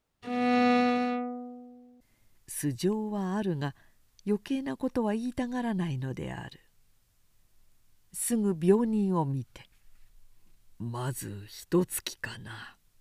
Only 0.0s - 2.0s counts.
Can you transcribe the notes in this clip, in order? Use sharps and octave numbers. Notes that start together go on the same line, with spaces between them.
B3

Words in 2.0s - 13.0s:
素性はあるが余計なことは言いたがらないのである。すぐ病人を見て「まず一月かな」